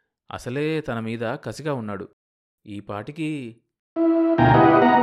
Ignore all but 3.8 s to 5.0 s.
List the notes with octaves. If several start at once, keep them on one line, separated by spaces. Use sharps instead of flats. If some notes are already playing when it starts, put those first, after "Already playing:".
E4
D2 B2 F4 G5 G#5 A#5
E4 G4 B4 D#5 F#5
B3 F#5 A#5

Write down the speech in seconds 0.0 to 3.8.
అసలే తన మీద కసిగా ఉన్నాడు. ఈ పాటికి